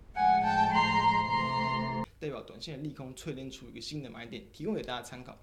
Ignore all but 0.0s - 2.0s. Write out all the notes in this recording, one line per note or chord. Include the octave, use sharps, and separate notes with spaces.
A2 F3 G#3 F#5 G#5
G5 A5
A#5 C6
C3 E3 A3 A#5 C6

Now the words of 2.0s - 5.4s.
代表短线的利空淬炼出一个新的买点，提供给大家参考。